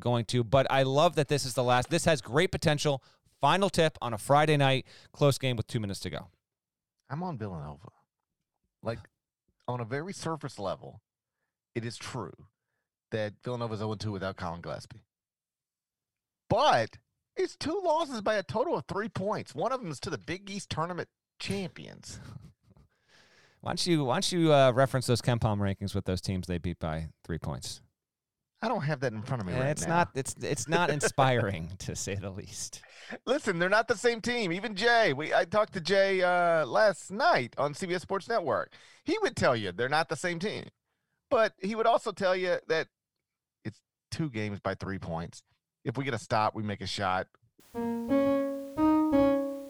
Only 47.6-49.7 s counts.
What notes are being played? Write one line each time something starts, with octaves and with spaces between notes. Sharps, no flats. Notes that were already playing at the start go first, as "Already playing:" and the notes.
A#3
C#4
D#4
C#4